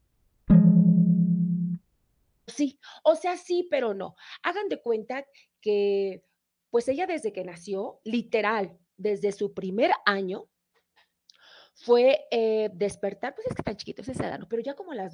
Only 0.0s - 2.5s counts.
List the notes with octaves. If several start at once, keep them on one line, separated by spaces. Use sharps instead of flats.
E3 F3 G#3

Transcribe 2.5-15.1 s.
sí, o sea, sí, pero no. Hagan de cuenta que pues ella desde que nació, literal, desde su primer año, fue eh, despertar, pues es que tan chiquito ese edad, pero ya como a las